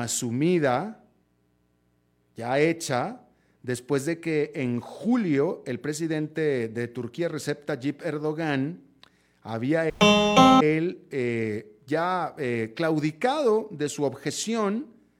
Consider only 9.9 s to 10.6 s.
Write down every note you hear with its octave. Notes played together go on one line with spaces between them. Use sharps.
G#3
C4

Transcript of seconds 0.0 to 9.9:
asumida, ya hecha, después de que en julio el presidente de Turquía, Recep Tayyip Erdogan, había